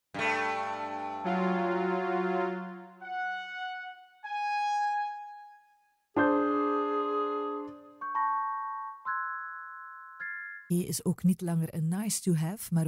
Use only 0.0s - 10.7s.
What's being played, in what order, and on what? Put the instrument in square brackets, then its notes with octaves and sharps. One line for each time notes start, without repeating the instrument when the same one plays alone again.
[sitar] G2 A3
[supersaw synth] F#3 F4
[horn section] F#5
G#5
[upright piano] D4 C5 G6 [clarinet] G#4
[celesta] C#6 G6
A5 B5 C#6 G6 A#6
C6 E6 F#6 G#6
F6 G#6 A6 C7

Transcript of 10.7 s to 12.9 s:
is ook niet langer een nice to have, maar